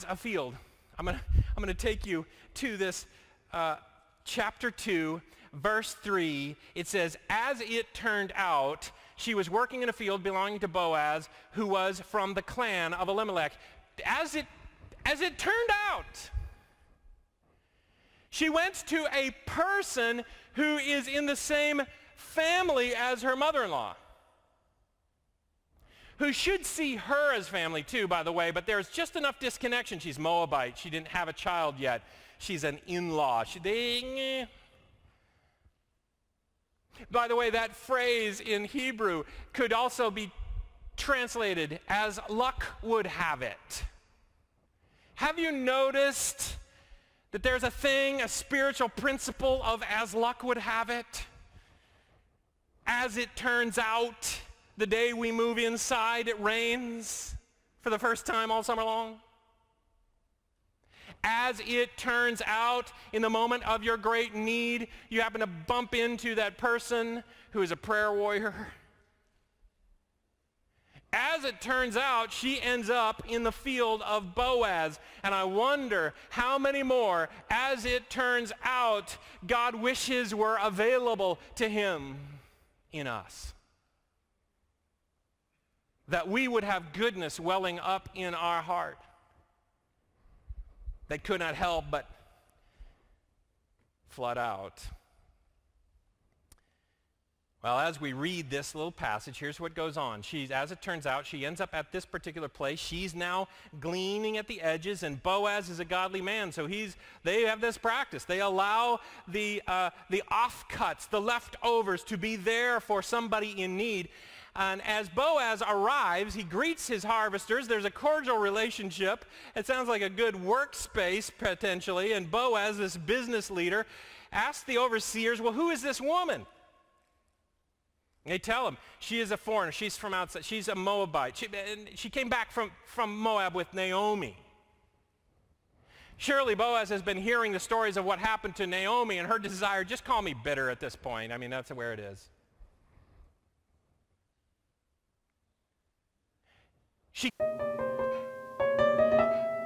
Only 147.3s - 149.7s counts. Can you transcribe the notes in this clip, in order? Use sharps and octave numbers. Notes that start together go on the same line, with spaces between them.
D#5
D5
C5
C5
C#5
D5
D#5
D#5
E5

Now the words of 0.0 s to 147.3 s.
a field. I'm going to I'm to take you to this uh, chapter 2, verse 3. It says, As it turned out, she was working in a field belonging to Boaz, who was from the clan of Elimelech. As it, as it turned out, she went to a person who is in the same family as her mother-in-law who should see her as family too, by the way, but there's just enough disconnection. She's Moabite. She didn't have a child yet. She's an in-law. She, they. By the way, that phrase in Hebrew could also be translated as luck would have it. Have you noticed that there's a thing, a spiritual principle of as luck would have it? As it turns out, the day we move inside, it rains for the first time all summer long. As it turns out, in the moment of your great need, you happen to bump into that person who is a prayer warrior. As it turns out, she ends up in the field of Boaz. And I wonder how many more, as it turns out, God wishes were available to him in us that we would have goodness welling up in our heart that could not help but flood out. Well, as we read this little passage, here's what goes on. She's, as it turns out, she ends up at this particular place. She's now gleaning at the edges, and Boaz is a godly man, so he's, they have this practice. They allow the, uh, the offcuts, the leftovers, to be there for somebody in need. And as Boaz arrives, he greets his harvesters. There's a cordial relationship. It sounds like a good workspace, potentially. And Boaz, this business leader, asks the overseers, well, who is this woman? They tell him she is a foreigner. She's from outside. She's a Moabite. She, she came back from, from Moab with Naomi. Surely Boaz has been hearing the stories of what happened to Naomi and her desire, just call me bitter at this point. I mean, that's where it is. She